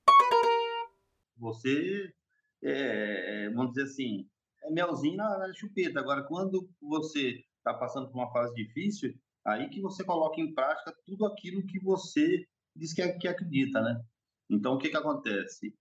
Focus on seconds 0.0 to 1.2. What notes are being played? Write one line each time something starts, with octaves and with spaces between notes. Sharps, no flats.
C#6
B4
A#4
A#4